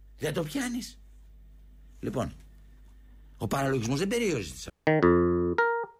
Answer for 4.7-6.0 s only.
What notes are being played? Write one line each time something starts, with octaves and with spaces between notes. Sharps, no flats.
D#3
F2
A#4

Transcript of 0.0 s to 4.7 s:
Δεν το πιάνεις. Λοιπόν, ο παραλογισμός δεν περιορίζεται σε